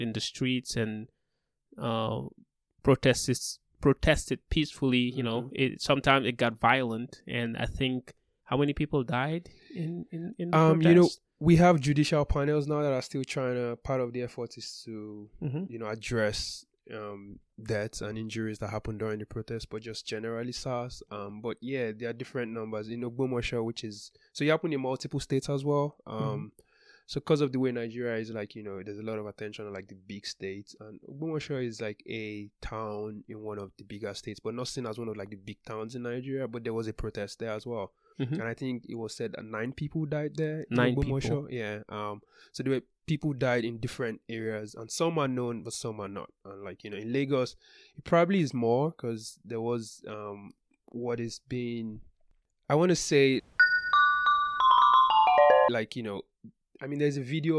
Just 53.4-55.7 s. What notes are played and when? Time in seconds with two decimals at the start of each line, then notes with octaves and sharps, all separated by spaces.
53.60 F#6
53.93 D6
54.26 D6
54.60 C6
54.71 B5
54.78 C6
54.82 D6
54.94 C6
55.10 A5
55.27 F#5
55.38 D5
55.50 C5